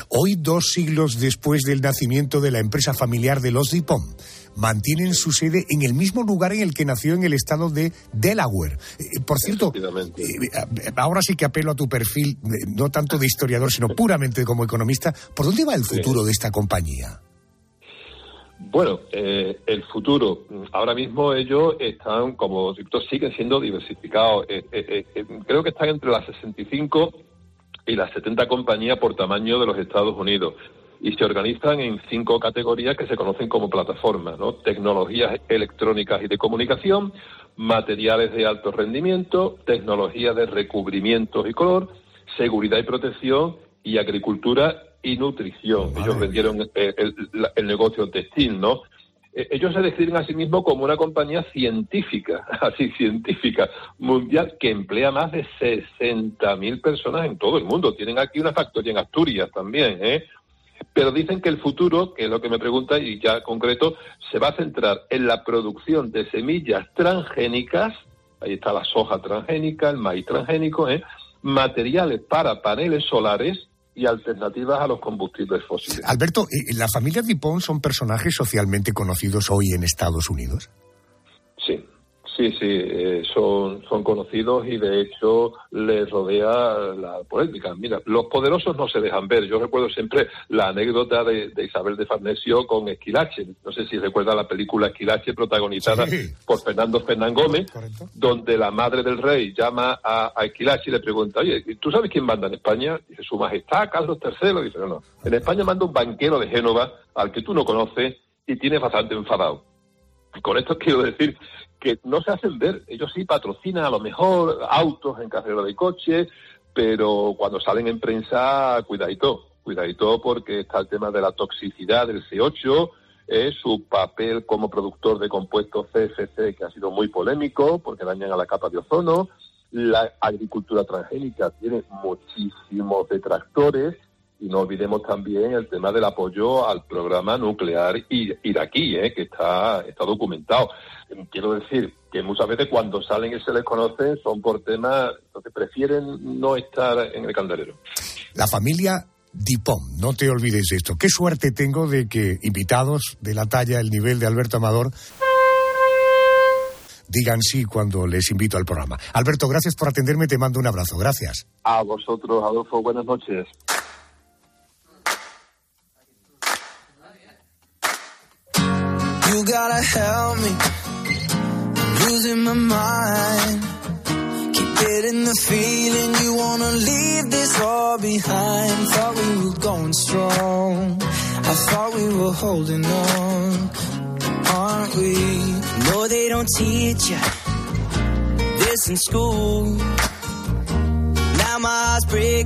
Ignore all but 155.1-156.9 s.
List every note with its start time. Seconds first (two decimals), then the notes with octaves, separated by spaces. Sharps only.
155.22 C5
155.73 C5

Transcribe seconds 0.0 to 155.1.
Hoy, dos siglos después del nacimiento de la empresa familiar de los DIPOM, mantienen su sede en el mismo lugar en el que nació en el estado de Delaware. Eh, por cierto, ahora sí que apelo a tu perfil, no tanto de historiador, sino puramente como economista. ¿Por dónde va el futuro de esta compañía? Bueno, eh, el futuro. Ahora mismo ellos están, como repito, siguen siendo diversificados. Eh, eh, eh, creo que están entre las 65 y las 70 compañías por tamaño de los Estados Unidos. Y se organizan en cinco categorías que se conocen como plataformas, ¿no? Tecnologías electrónicas y de comunicación, materiales de alto rendimiento, tecnología de recubrimientos y color, seguridad y protección y agricultura y nutrición. Ellos vendieron el, el- la- el negocio textil, ¿no? Eh, Ellos se describen a sí mismos como una compañía científica, así científica, mundial, que emplea más de 60.000 personas en todo el mundo. Tienen aquí una factoría en Asturias también, ¿eh? Pero dicen que el futuro, que es lo que me pregunta y ya concreto, se va a centrar en la producción de semillas transgénicas, ahí está la soja transgénica, el maíz transgénico, ¿eh? materiales para paneles solares y alternativas a los combustibles fósiles. Alberto, eh, ¿la familia DIPOM son personajes socialmente conocidos hoy en Estados Unidos? Sí, sí, eh, son, son conocidos y de hecho les rodea la polémica. Mira, los poderosos no se dejan ver. Yo recuerdo siempre la anécdota de, de Isabel de Farnesio con Esquilache. No sé si recuerda la película Esquilache protagonizada por Fernando Fernán Gómez, donde la madre del rey llama a, a Esquilache y le pregunta, oye, ¿tú sabes quién manda en España? Dice, su majestad, Carlos III. Dice, no, no, en España manda un banquero de Génova al que tú no conoces y tienes bastante enfadado. Con esto quiero decir que no se hacen ver. Ellos sí patrocinan a lo mejor autos en carrera de coche, pero cuando salen en prensa, cuidadito, cuidadito porque está el tema de la toxicidad del C8, eh, su papel como productor de compuestos CFC, que ha sido muy polémico porque dañan a la capa de ozono. La agricultura transgénica tiene muchísimos detractores y no olvidemos también el tema del apoyo al programa nuclear iraquí, ¿eh? que está, está documentado. Quiero decir que muchas veces cuando salen y se les conoce son por temas que prefieren no estar en el candelero. La familia DIPOM, no te olvides de esto. Qué suerte tengo de que invitados de la talla, el nivel de Alberto Amador,